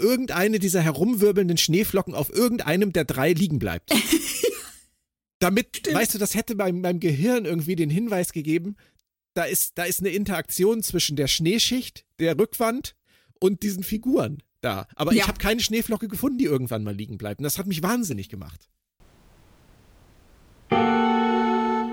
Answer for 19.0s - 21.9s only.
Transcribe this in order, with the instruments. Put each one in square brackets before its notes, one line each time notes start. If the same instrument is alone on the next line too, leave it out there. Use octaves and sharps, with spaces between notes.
[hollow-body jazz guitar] A#3 G4 [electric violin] F#4 [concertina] A4